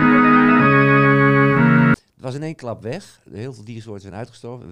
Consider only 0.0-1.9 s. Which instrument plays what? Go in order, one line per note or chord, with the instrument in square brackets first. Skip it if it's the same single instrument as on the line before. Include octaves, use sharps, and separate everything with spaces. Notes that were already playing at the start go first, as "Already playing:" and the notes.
Already playing: [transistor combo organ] D#3 G#3 B3 D#4
C#5
D#5
G5
E5
C#3 G#3 C#4 D#5
C#3 E3 A#3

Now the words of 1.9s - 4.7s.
Het was in één klap weg. Heel veel diersoorten zijn uitgestorven.